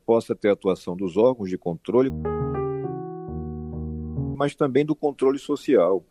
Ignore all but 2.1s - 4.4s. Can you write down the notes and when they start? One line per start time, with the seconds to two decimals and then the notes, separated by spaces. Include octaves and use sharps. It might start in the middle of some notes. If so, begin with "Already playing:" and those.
Already playing: D#2
2.25 G#4
2.39 C#3
2.54 G4
2.84 E3 F#4
3.28 D#2
3.73 D#2
4.17 C#3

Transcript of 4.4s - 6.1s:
mas também do controle social.